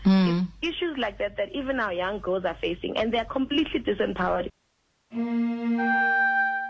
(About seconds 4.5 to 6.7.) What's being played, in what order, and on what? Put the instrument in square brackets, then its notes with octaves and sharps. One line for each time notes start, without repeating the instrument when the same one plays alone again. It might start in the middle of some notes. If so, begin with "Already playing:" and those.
[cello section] A#3
[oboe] G5